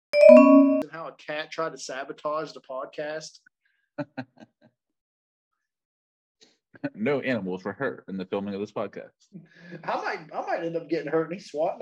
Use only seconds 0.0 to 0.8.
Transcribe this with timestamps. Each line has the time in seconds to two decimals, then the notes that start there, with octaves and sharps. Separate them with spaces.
0.13 D5
0.21 D#5
0.29 B3
0.37 C#4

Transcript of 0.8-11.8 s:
and how a cat tried to sabotage the podcast. no animals were hurt in the filming of this podcast. I might I might end up getting hurt and he's swatting